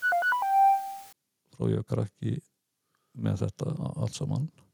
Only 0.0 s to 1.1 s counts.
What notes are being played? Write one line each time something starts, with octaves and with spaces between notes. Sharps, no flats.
F#6
F5
F#6
B5
G5